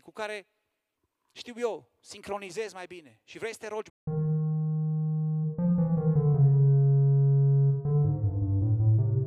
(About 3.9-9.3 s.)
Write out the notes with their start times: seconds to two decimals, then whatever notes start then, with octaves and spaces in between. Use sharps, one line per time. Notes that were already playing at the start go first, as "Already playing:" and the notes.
4.07 D#3
5.58 F3
5.78 E3
5.97 D#3
6.15 D3
6.34 C#3
7.85 D3
8.05 G#2
8.24 G2
8.42 G2
8.61 A2
8.80 A2
8.98 C3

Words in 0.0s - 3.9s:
cu care știu eu, sincronizezi mai bine și vrei să te rogi